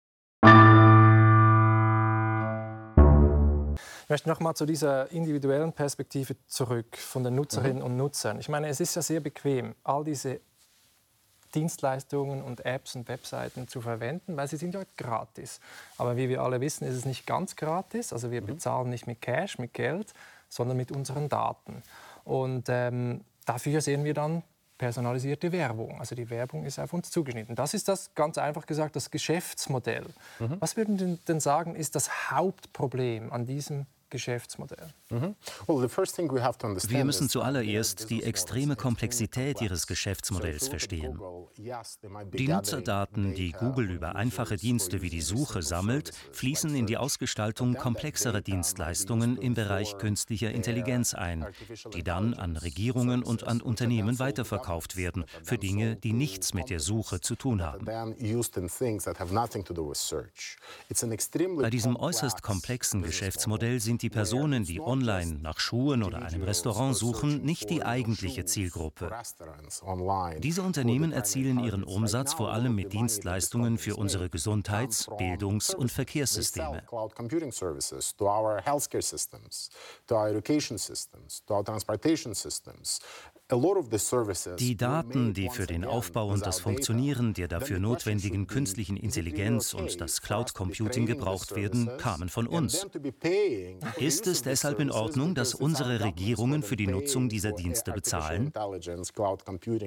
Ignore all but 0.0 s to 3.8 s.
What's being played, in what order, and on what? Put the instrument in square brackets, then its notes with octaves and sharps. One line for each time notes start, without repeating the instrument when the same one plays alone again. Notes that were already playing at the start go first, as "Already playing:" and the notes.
[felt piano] A2 D6 A6
[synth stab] D2